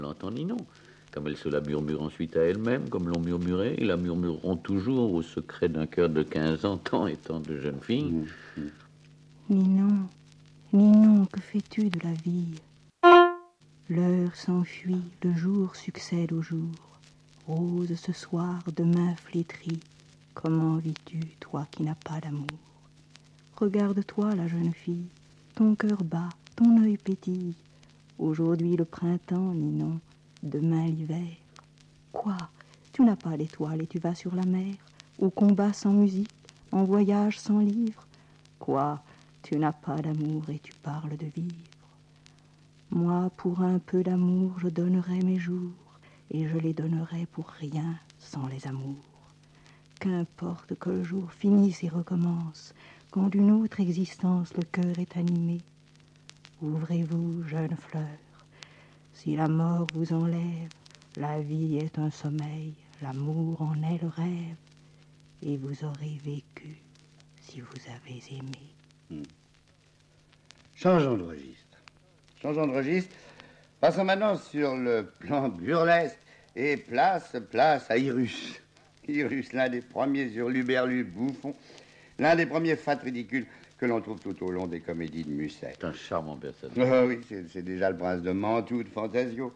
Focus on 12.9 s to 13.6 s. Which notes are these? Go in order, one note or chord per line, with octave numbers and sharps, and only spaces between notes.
F4